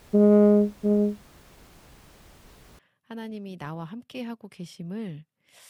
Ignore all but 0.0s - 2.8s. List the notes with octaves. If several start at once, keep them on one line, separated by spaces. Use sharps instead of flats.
G#3
G#3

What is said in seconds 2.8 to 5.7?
하나님이 나와 함께 하고 계심을